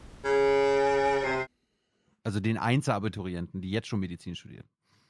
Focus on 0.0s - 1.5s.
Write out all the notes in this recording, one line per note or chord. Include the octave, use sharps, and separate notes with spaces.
C#3
C3